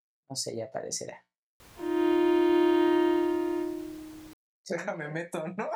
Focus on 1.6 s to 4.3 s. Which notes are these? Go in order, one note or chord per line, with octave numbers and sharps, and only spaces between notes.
D#4 F4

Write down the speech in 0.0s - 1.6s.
No sé, ya aparecerá.